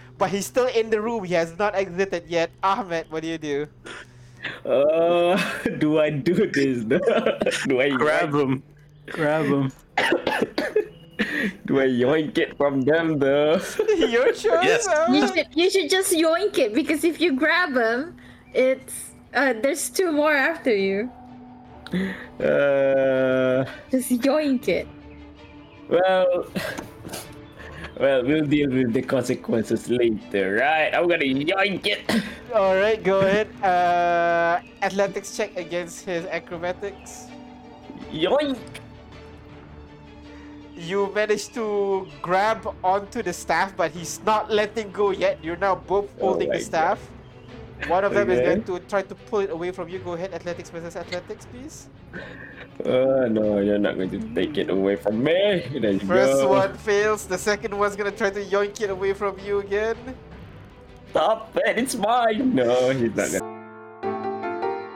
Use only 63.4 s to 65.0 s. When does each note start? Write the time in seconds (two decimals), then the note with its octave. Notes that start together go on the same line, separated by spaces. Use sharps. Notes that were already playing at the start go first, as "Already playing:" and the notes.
Already playing: A2 A3 F4 A4
64.03 A2 A3 G4
64.24 G4
64.42 F4 A4
64.62 G4 A#4